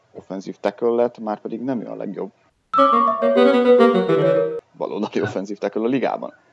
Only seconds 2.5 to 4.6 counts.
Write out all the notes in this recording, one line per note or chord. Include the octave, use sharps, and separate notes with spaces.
E6
C#4 D6
A#3 C#6
E5
A#3 C#5
B3 G4
C#4
B3
B3 B4
A#3 G4
F#3 A#4
E3 G4
D3
E3 C#5
A#4